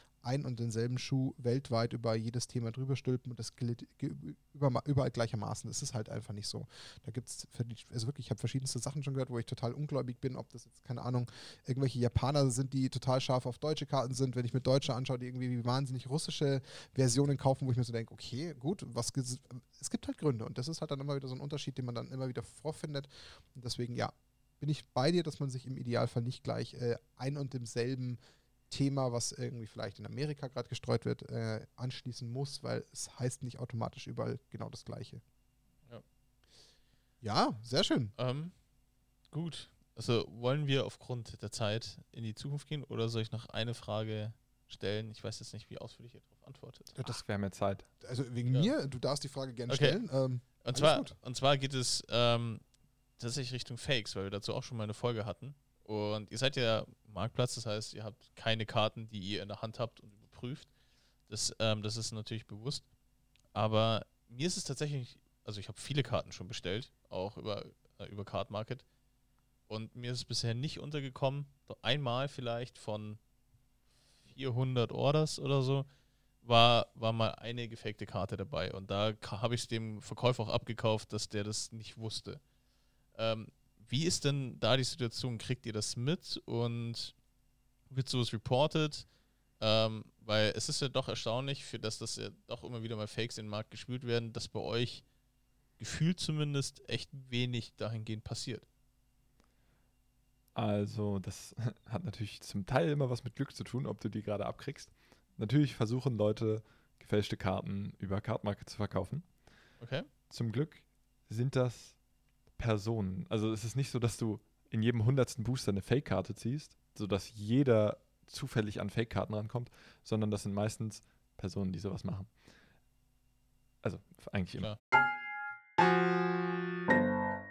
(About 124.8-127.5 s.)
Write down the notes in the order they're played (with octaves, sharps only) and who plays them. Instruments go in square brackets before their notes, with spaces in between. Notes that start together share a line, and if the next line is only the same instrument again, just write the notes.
[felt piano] G#5 F6 C7
[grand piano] F3 F#4 [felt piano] G#5
[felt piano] G1 C5 A#6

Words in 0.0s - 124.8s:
ein und denselben Schuh weltweit über jedes Thema drüber stülpen und das gilt überall gleichermaßen. Das ist halt einfach nicht so. Da gibt es, also wirklich, ich habe verschiedenste Sachen schon gehört, wo ich total ungläubig bin, ob das jetzt, keine Ahnung, irgendwelche Japaner sind, die total scharf auf deutsche Karten sind, wenn ich mir Deutsche anschaue, die irgendwie wie wahnsinnig russische Versionen kaufen, wo ich mir so denke, okay, gut, was es gibt halt Gründe und das ist halt dann immer wieder so ein Unterschied, den man dann immer wieder vorfindet und deswegen, ja, bin ich bei dir, dass man sich im Idealfall nicht gleich äh, ein und demselben Thema, was irgendwie vielleicht in Amerika gerade gestreut wird, äh, anschließen muss, weil es heißt nicht automatisch überall genau das Gleiche. Ja. Ja, sehr schön. Ähm, gut. Also wollen wir aufgrund der Zeit in die Zukunft gehen oder soll ich noch eine Frage stellen? Ich weiß jetzt nicht, wie ausführlich ihr darauf antwortet. das wäre mehr Zeit. Also wegen Ja. mir, du darfst die Frage gerne Okay. stellen. Ähm, Und zwar, gut. und zwar geht es ähm, tatsächlich Richtung Fakes, weil wir dazu auch schon mal eine Folge hatten. Und ihr seid ja Marktplatz, das heißt, ihr habt keine Karten, die ihr in der Hand habt und überprüft. Das, ähm, das ist natürlich bewusst. Aber mir ist es tatsächlich, also ich habe viele Karten schon bestellt, auch über, äh, über Card Market. Und mir ist es bisher nicht untergekommen, einmal vielleicht von 400 Orders oder so, war, war mal eine gefakte Karte dabei. Und da habe ich es dem Verkäufer auch abgekauft, dass der das nicht wusste. Ähm, wie ist denn da die Situation? Kriegt ihr das mit und wird sowas reported? Ähm, weil es ist ja doch erstaunlich, für das, dass ja doch immer wieder mal Fakes in den Markt gespült werden, dass bei euch gefühlt zumindest echt wenig dahingehend passiert. Also, das hat natürlich zum Teil immer was mit Glück zu tun, ob du die gerade abkriegst. Natürlich versuchen Leute, gefälschte Karten über Cardmarket zu verkaufen. Okay? Zum Glück sind das Personen. Also, es ist nicht so, dass du in jedem hundertsten Booster eine Fake-Karte ziehst, sodass jeder zufällig an Fake-Karten rankommt, sondern das sind meistens Personen, die sowas machen. Also, eigentlich immer.